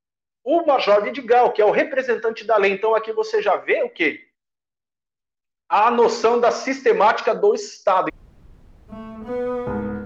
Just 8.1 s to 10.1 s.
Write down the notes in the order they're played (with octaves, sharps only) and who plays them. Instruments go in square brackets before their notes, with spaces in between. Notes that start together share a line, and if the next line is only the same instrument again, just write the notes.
[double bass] A3
B3
[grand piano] C2 G#2